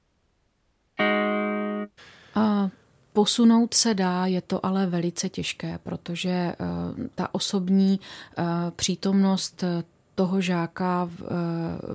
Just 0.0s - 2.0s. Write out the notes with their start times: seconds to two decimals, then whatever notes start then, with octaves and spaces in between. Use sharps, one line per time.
0.99 G#3 D#4 F#4